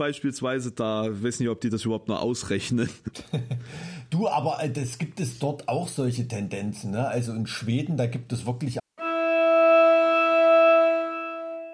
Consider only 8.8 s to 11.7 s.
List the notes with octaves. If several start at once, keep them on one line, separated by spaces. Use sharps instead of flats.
E4 E5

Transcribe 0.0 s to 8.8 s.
beispielsweise, da weiß nicht, ob die das überhaupt noch ausrechnen. du, aber äh, das gibt es dort auch solche Tendenzen. Ne? Also in Schweden, da gibt es wirklich